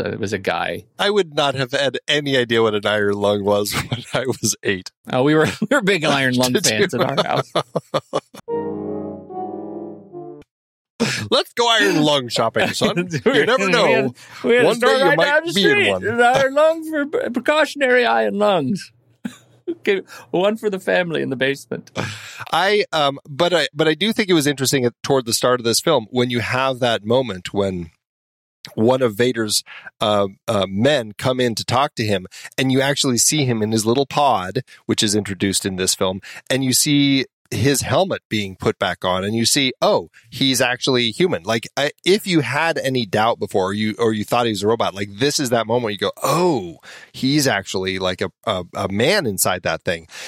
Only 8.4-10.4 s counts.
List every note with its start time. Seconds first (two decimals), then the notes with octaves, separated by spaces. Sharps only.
8.48 F#2 D#3 G#3 A#4
8.89 G#4
9.30 G#2 E3 G3 F#4
9.71 F4
10.11 D3 F4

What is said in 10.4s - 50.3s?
Let's go iron lung shopping, son. You never We know. had, we had One day you right might down the be in one. Iron lung for precautionary iron lungs. Okay, one for the family in the basement. I um, but I but I do think it was interesting at, toward the start of this film when you have that moment when one of Vader's uh, uh, men come in to talk to him, and you actually see him in his little pod, which is introduced in this film, and you see his helmet being put back on, and you see, oh, he's actually human. Like, I, if you had any doubt before, or you or you thought he was a robot, like this is that moment you go, oh, he's actually like a, a a man inside that thing,